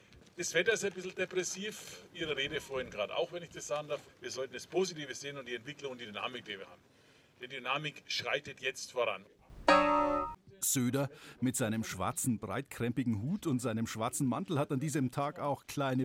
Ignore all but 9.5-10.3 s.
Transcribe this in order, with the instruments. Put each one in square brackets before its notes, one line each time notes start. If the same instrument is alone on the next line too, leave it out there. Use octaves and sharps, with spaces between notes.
[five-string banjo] F#3 C#5 G5 [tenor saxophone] D4 [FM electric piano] A#5 D#6 E6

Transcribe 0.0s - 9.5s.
Das Wetter ist ein bisschen depressiv, Ihre Rede vorhin gerade auch, wenn ich das sagen darf. Wir sollten das Positive sehen und die Entwicklung und die Dynamik, die wir haben. Die Dynamik schreitet jetzt voran.